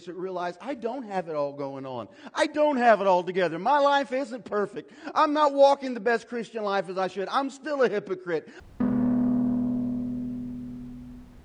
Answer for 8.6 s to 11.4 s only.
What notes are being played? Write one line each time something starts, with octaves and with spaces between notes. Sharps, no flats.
C3 F#3 G#3 B3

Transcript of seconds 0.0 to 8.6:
that realize I don't have it all going on. I don't have it all together. My life isn't perfect. I'm not walking the best Christian life as I should. I'm still a hypocrite.